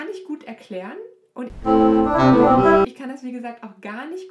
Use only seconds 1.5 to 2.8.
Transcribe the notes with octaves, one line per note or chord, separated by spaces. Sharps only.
A2 C4
C4
C4
D4
E4
C3 D4
A2 B3
D4
B2 C4
G3
E4